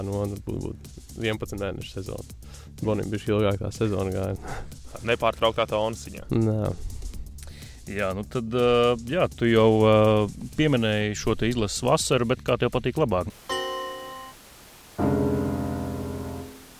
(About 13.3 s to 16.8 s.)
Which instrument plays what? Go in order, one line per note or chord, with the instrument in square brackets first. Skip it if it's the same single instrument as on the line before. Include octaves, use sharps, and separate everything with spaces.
[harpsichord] C4 [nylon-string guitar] D4 F#4 A#4 [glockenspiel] C6 A#6 F#7
[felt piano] F1 C#2 D3 G#3 C#4